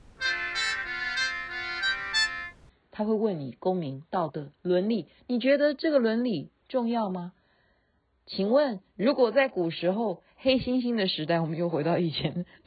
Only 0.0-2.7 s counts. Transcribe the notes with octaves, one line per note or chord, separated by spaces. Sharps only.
A3 D4 F4 C5
G3 C4 G4 A4
B3 F4
C4 F4 C5
B3 F4
G3 C4 G4 G5
C4 F4 A5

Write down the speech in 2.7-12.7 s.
他会问你公民、道德、伦理，你觉得这个伦理重要吗？请问，如果在古时候黑猩猩的时代，我们又回到以前